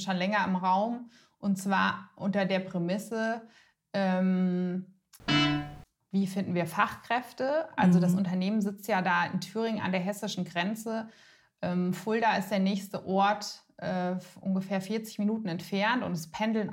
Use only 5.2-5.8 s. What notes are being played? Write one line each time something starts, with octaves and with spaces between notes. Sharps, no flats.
D3 E4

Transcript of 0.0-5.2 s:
schon länger im Raum. Und zwar unter der Prämisse, ähm,